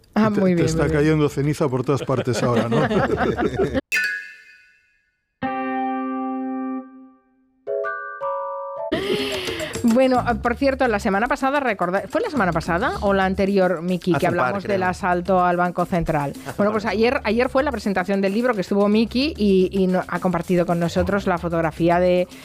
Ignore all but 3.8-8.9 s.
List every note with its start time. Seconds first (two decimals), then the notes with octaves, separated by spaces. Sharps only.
3.92 F#6 A6 C7 D#7 E7
4.04 G#6
5.43 C4 G4
7.67 G#4 B4 C#5 E5
7.84 D6 F#6 G6
8.21 C#5 A#5 B5 D6
8.76 D5 E5 A5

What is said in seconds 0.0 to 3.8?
Ah, te, muy te bien. está muy bien. cayendo ceniza por todas partes ahora, ¿no?